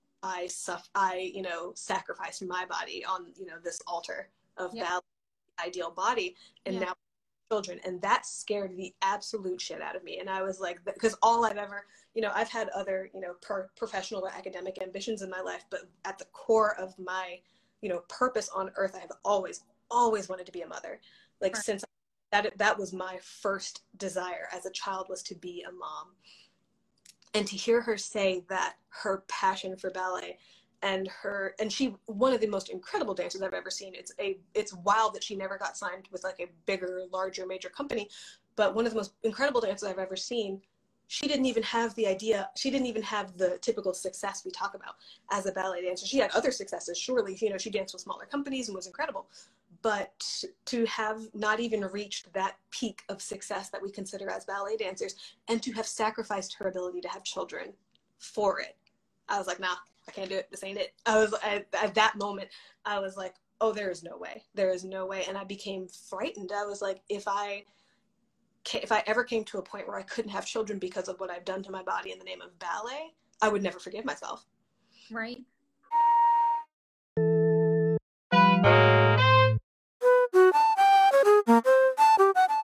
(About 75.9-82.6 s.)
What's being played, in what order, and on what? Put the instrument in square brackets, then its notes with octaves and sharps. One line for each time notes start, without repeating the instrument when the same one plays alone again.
[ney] A#5
[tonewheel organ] E3 A4
[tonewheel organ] F3 G3 F5 [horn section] B4
[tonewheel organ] A2 [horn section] F#3 G#3 A#3
[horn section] C5
[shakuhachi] B4
F#4
A5
G5
C#5
G#4
A#3
C5
A5
G4
F#5
A5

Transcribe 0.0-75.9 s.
I suff- I you know sacrificed my body on you know this altar of yep. ballet ideal body and yeah. now children and that scared the absolute shit out of me. And I was like because all I've ever you know I've had other you know per- professional or academic ambitions in my life but at the core of my you know purpose on earth I have always always wanted to be a mother. Like right. since that that was my first desire as a child was to be a mom. And to hear her say that her passion for ballet and her and she one of the most incredible dancers I've ever seen. It's a it's wild that she never got signed with like a bigger, larger, major company, but one of the most incredible dancers I've ever seen. She didn't even have the idea. She didn't even have the typical success we talk about as a ballet dancer. She had other successes, surely. You know, she danced with smaller companies and was incredible but to have not even reached that peak of success that we consider as ballet dancers and to have sacrificed her ability to have children for it i was like nah i can't do it. This ain't it. I was at, at that moment i was like oh there is no way. There is no way. And i became frightened. I was like if i if i ever came to a point where i couldn't have children because of what i've done to my body in the name of ballet i would never forgive myself. Right.